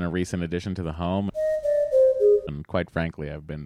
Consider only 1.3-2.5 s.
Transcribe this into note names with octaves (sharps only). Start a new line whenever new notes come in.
D#5
D5
C5
G#4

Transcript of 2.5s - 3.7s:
and quite frankly, I've been